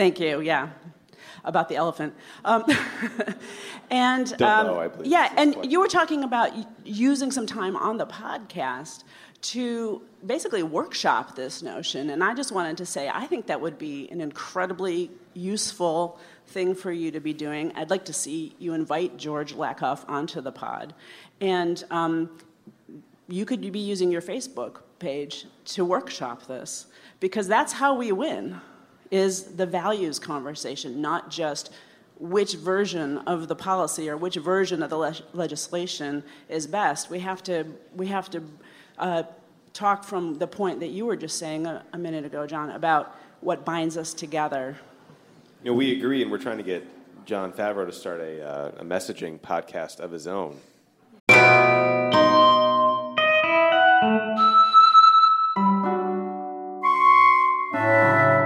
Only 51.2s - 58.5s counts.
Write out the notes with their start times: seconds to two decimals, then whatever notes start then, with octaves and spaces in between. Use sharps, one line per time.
51.29 B2 F3 A3 B3 D7
52.13 D#4 C6
53.18 D#5
53.44 E4
53.72 F#5
54.02 A3
54.37 E6
55.56 G3 B5 E6
55.83 D4 F#4
56.83 C6 C#6
57.73 A2 C#4 D4 E5
58.01 F#2 C#3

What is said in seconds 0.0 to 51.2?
Thank you. Yeah, about the elephant. Um, and um, know, I believe. yeah, and you were talking about using some time on the podcast to basically workshop this notion. And I just wanted to say, I think that would be an incredibly useful thing for you to be doing. I'd like to see you invite George Lakoff onto the pod, and um, you could be using your Facebook page to workshop this because that's how we win is the values conversation not just which version of the policy or which version of the le- legislation is best we have to we have to uh, talk from the point that you were just saying a, a minute ago Jon about what binds us together You know, we agree, and we're trying to get Jon Favreau to start a, uh, a messaging podcast of his own.